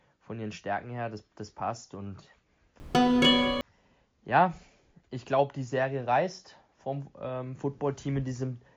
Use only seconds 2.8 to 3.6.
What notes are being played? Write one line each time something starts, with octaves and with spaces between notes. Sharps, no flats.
B3
C#5 D5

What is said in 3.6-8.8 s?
ja, ich glaube, die Serie reißt vom ähm, Football-Team in diesem